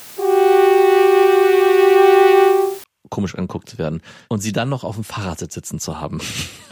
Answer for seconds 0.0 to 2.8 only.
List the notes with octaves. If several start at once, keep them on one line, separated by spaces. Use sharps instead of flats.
F#4 G4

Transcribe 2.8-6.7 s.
komisch angeguckt zu werden. Und sie dann noch auf dem Fahrradsitz sitzen zu haben.